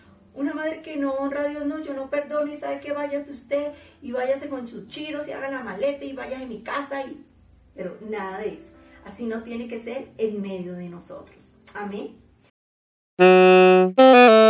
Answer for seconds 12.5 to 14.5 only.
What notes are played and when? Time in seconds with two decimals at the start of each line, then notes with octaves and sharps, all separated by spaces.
13.20 F#3
13.98 C4
14.14 B3
14.28 A3